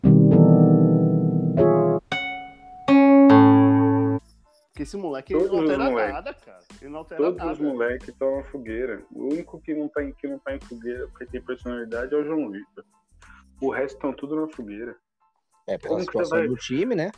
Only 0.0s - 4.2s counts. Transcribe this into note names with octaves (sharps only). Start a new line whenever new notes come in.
B2 D#3 G3 C4
E3 B3 D#4 A4
F4 G#4 C#5 E5
F#5
C#4
A2